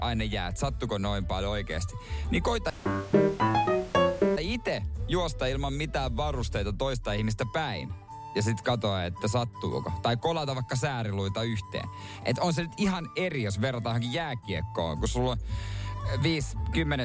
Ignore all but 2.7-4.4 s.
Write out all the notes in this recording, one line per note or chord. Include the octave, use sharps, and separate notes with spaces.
G2
D#3 G3
A2 B5
G#5
F#3 D#5
F2 C#5
G3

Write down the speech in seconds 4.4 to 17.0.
itse juosta ilman mitään varusteita toista ihmistä päin ja sitten katoa, että sattuuko. Tai kolata vaikka sääriluita yhteen. Et on se nyt ihan eri, jos verrataan jääkiekkoon, kun sulla on 5-10